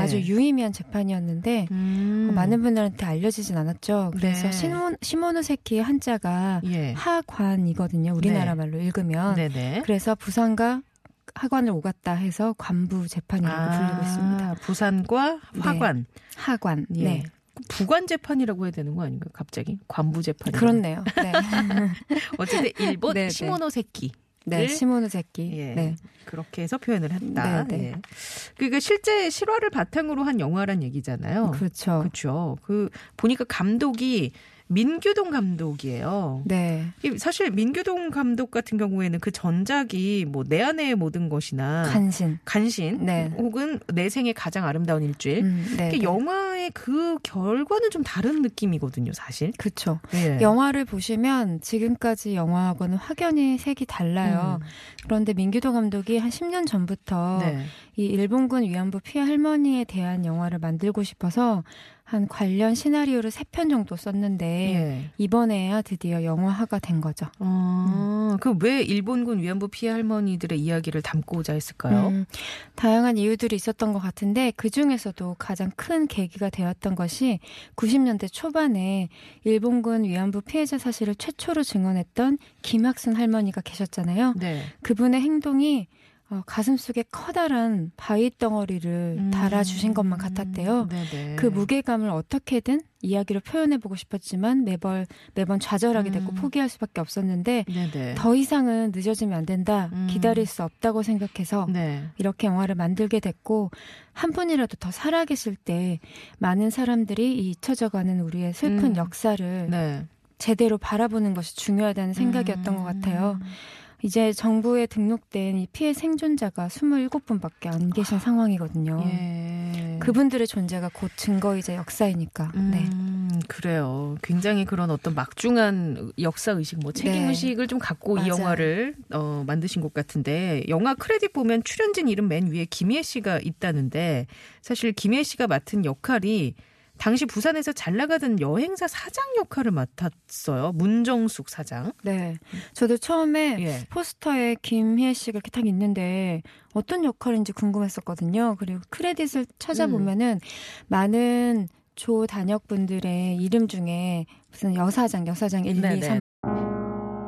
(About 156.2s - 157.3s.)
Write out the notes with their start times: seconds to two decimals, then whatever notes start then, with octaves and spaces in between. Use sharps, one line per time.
156.43 C2 A#2 G#3